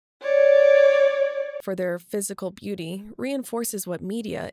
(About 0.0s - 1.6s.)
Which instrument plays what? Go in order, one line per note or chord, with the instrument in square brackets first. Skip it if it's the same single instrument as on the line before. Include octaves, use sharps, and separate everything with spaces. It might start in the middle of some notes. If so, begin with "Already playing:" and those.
[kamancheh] C#5 D5